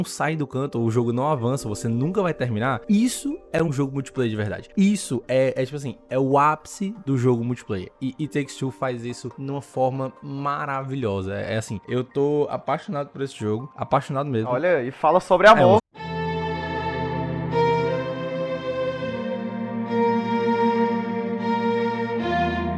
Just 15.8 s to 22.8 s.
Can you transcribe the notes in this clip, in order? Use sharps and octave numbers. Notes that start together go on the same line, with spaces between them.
E2 C3 E3 A4
A#4
C5
A#2 G3 A#3
A#4
A#4
E2 E3 G3 A#3 F4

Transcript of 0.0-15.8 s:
saem do canto, ou o jogo não avança, você nunca vai terminar. Isso é um jogo multiplayer de verdade. Isso é, é tipo assim, é o ápice do jogo multiplayer. E It Takes Two faz isso numa forma maravilhosa. É, é assim, eu tô apaixonado por esse jogo, apaixonado mesmo. Olha, e fala sobre É um amor.